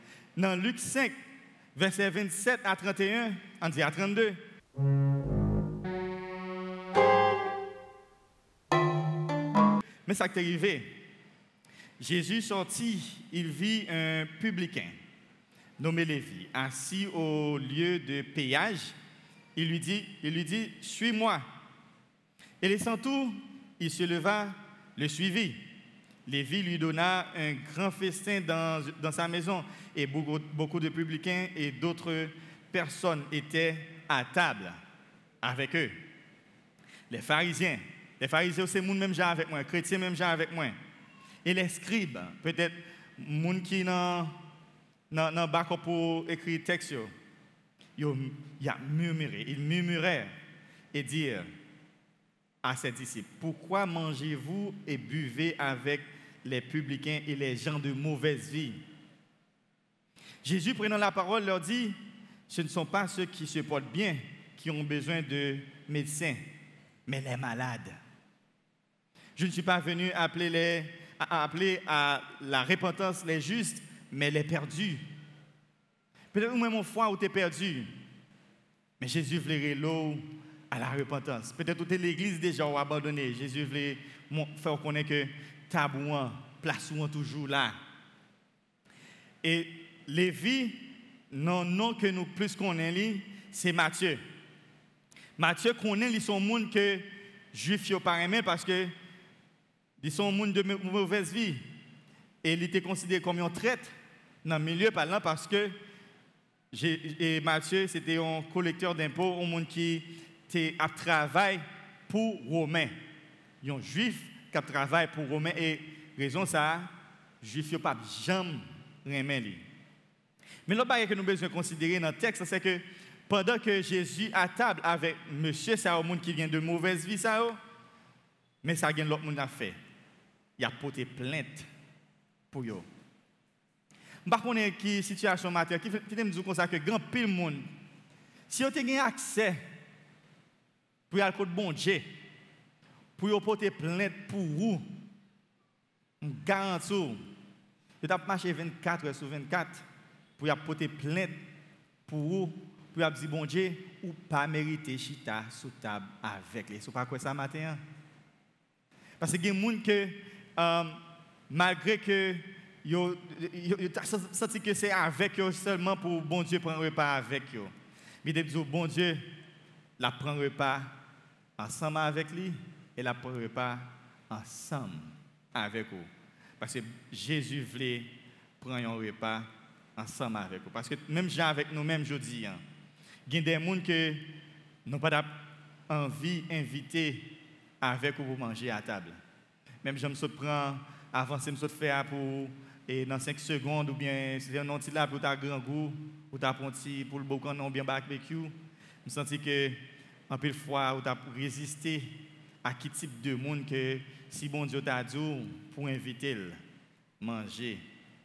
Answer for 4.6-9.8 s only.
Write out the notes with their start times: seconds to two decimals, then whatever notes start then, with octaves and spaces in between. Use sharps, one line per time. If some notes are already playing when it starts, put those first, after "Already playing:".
4.78 C#3
5.25 G#1
5.84 F#3
6.95 G#2 G4 G#4 C5
8.72 D3 D#3 F4 E5 G5
9.29 D4
9.55 D3 E3 G#3 A#3 B5 C#6